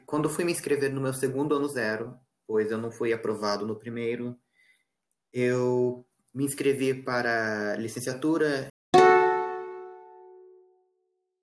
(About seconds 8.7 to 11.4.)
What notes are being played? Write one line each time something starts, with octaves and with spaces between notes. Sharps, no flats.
F#4 A4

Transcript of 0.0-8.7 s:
quando fui me inscrever no meu segundo ano zero, pois eu não fui aprovado no primeiro, eu me inscrevi para licenciatura